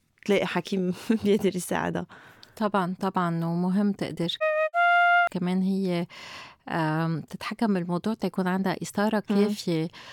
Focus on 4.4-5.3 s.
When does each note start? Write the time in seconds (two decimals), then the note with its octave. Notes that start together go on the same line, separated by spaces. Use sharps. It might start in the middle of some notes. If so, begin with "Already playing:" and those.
Already playing: D#5
4.74 F5